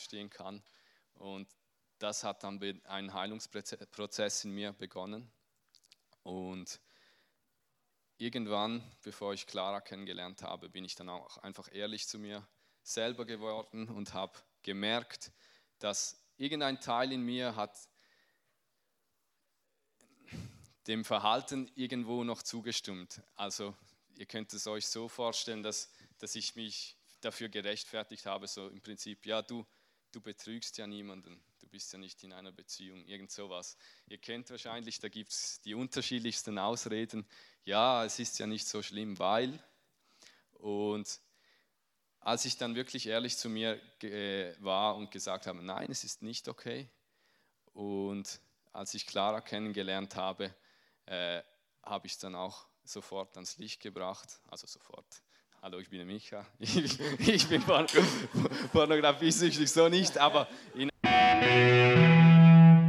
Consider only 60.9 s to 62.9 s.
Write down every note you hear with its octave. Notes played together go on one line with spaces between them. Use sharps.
E4 F#5
B3 F#4
E3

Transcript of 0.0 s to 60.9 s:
stehen kann. Und das hat dann einen Heilungsprozess in mir begonnen. Und irgendwann, bevor ich Clara kennengelernt habe, bin ich dann auch einfach ehrlich zu mir selber geworden und habe gemerkt, dass irgendein Teil in mir hat dem Verhalten irgendwo noch zugestimmt. Also ihr könnt es euch so vorstellen, dass, dass ich mich dafür gerechtfertigt habe, so im Prinzip, ja, du, du betrügst ja niemanden, du bist ja nicht in einer Beziehung, irgend sowas. Ihr kennt wahrscheinlich, da gibt es die unterschiedlichsten Ausreden. Ja, es ist ja nicht so schlimm, weil. Und als ich dann wirklich ehrlich zu mir war und gesagt habe, nein, es ist nicht okay. Und als ich Clara kennengelernt habe, äh, habe ich es dann auch sofort ans Licht gebracht, also sofort Hallo, ich bin der Micha. Ich, ich bin pornografiesüchtig, so nicht, aber in